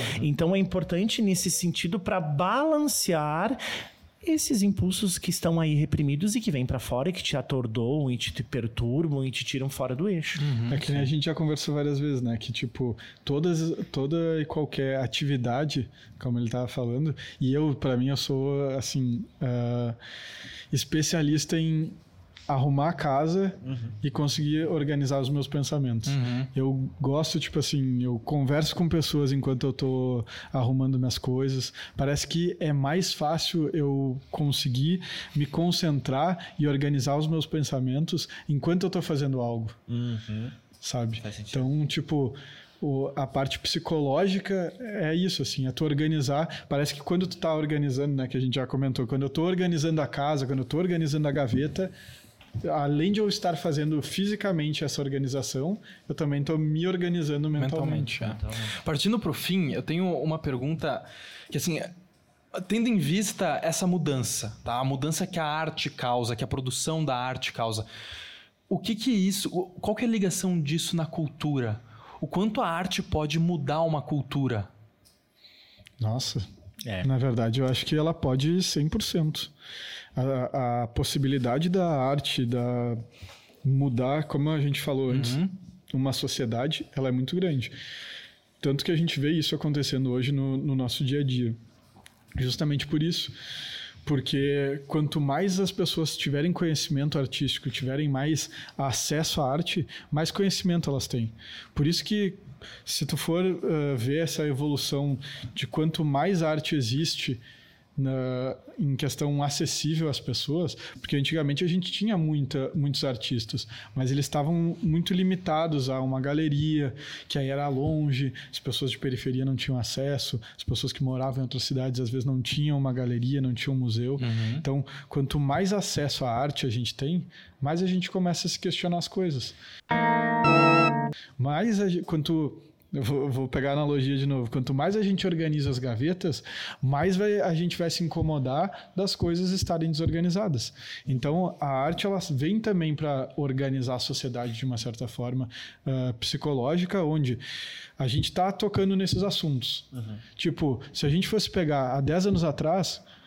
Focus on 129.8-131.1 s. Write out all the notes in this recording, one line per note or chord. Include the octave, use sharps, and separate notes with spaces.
E3 A3 A#3 D#4
D3 E3 A3 E5 E6